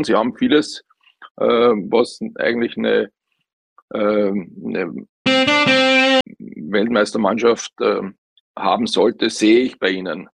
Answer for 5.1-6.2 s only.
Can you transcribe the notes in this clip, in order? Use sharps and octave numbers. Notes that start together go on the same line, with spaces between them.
C4
D4
C4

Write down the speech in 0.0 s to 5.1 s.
Sie haben vieles, äh, was eigentlich eine, äh, eine